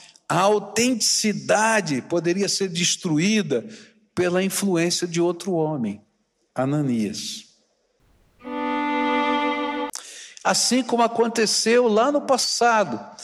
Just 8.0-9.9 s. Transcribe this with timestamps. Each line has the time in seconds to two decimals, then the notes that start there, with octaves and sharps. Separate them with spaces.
8.43 B3 D4